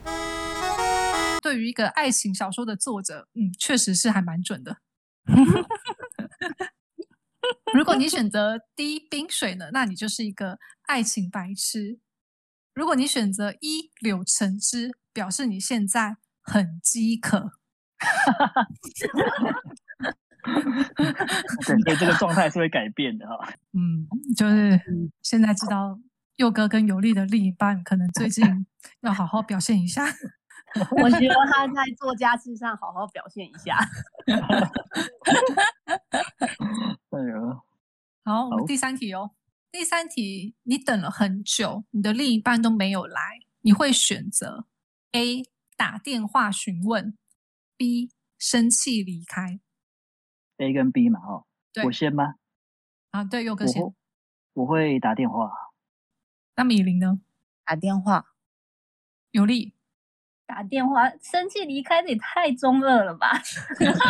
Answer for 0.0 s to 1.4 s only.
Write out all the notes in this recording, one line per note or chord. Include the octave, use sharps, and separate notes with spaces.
E4 G#4
E4
F#4
G#4
F#4 A#4
E4 G#4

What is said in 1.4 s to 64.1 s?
对于一个爱情小说的作者，嗯，确实是还蛮准的。如果你选择滴冰水呢，那你就是一个爱情白痴。如果你选择一柳橙汁，表示你现在很饥渴。对，所以这个状态是会改变的哈。嗯，就是现在知道。佑哥跟尤利的另一半可能最近要好好表现一下。我希望他在做家事上好好表现一下。哎呀，好，我们第三题哦。第三题，你等了很久，你的另一半都没有来，你会选择 A 打电话询问，B 生气离开。A 跟 B 嘛，哦，对，我先吗？啊，对，佑哥先。我会打电话。那米林呢？打电话，有利。打电话，生气离开的也太中二了吧？